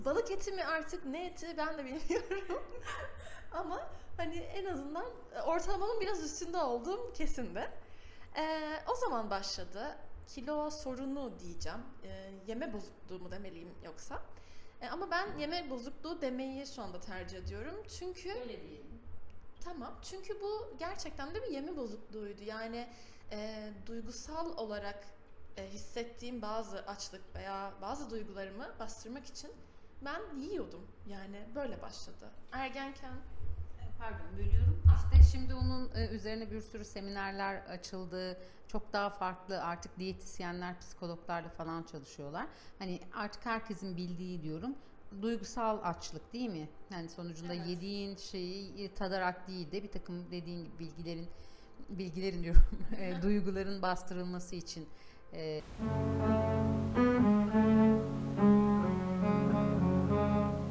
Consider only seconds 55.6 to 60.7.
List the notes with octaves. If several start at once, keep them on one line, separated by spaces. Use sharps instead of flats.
F#2 C#3 A3
A3
B3
G#3
F#2 C#3 A3
G#3
F#3
F2 C#3 G#3
G#3
F#3
G#3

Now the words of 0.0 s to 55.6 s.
Balık eti mi artık ne eti ben de bilmiyorum. Ama hani en azından ortalamanın biraz üstünde olduğum kesindi. Ee, o zaman başladı. Kilo sorunu diyeceğim. Ee, yeme bozukluğu mu demeliyim yoksa. Ee, ama ben yeme bozukluğu demeyi şu anda tercih ediyorum. Çünkü Öyle diyelim. Tamam. Çünkü bu gerçekten de bir yeme bozukluğuydu. Yani e, duygusal olarak e, hissettiğim bazı açlık veya bazı duygularımı bastırmak için ben yiyordum. Yani böyle başladı. Ergenken Pardon bölüyorum. İşte şimdi onun e, üzerine bir sürü seminerler açıldı. Çok daha farklı artık diyetisyenler, psikologlarla falan çalışıyorlar. Hani artık herkesin bildiği diyorum. Duygusal açlık değil mi? Yani sonucunda Evet. yediğin şeyi tadarak değil de bir takım dediğin gibi bilgilerin bilgilerin diyorum e, duyguların bastırılması için e,